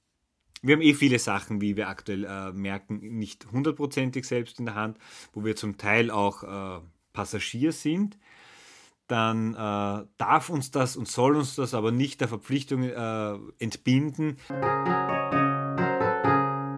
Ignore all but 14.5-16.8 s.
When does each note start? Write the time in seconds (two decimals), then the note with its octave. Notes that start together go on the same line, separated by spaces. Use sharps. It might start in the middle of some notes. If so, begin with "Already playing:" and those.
Already playing: C#3 C5
14.62 G#4 A#4
14.86 F#3 G#4 A#4
15.09 C#5 D#5
15.31 C#3 C#5 D#5
15.77 F#3 A#4 C5
16.00 A4 B4
16.24 C#3 G#4 A#4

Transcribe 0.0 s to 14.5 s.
Wir haben eh viele Sachen, wie wir aktuell äh, merken, nicht hundertprozentig selbst in der Hand, wo wir zum Teil auch äh, Passagier sind. Dann äh, darf uns das und soll uns das aber nicht der Verpflichtung äh, entbinden,